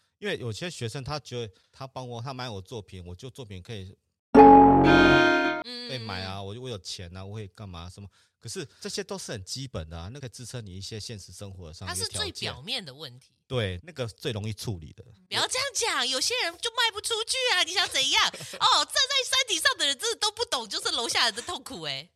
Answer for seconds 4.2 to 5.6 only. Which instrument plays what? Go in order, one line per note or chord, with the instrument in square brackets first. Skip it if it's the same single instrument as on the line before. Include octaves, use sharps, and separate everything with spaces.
[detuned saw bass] F#1 [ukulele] C#4 A4 G#5
[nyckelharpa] D#4 F4